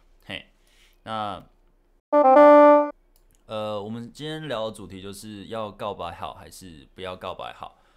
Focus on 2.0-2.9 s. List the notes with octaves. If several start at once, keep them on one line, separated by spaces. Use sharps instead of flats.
D4
C4
D4